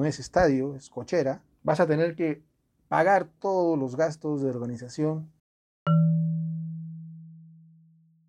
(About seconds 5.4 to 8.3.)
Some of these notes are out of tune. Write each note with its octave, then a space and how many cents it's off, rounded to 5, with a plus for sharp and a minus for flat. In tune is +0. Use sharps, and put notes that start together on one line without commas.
E3 -25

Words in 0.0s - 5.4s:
es estadio, es cochera, vas a tener que pagar todos los gastos de organización.